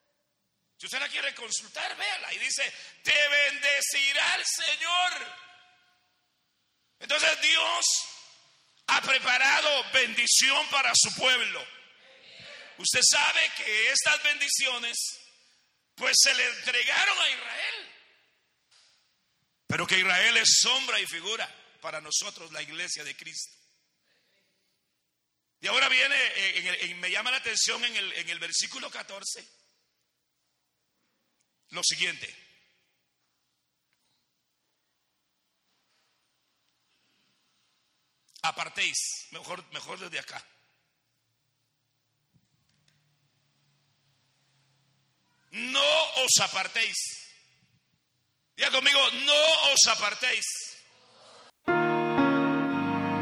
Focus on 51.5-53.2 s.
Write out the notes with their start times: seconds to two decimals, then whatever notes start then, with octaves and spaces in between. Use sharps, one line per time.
51.68 D#3 A#3 D#4 F4
52.18 C#4
52.68 G#2 D#3 F#3 A#3 D#4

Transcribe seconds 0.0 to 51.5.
si usted la quiere consultar, véala. Y dice, te bendecirá el Señor. Entonces Dios ha preparado bendición para su pueblo. Usted sabe que estas bendiciones pues se le entregaron a Israel. Pero que Israel es sombra y figura para nosotros, la iglesia de Cristo. Y ahora viene, eh, me llama la atención en el, en el versículo 14 lo siguiente. Apartéis, mejor, mejor desde acá. No os apartéis. Ya conmigo, no os apartéis.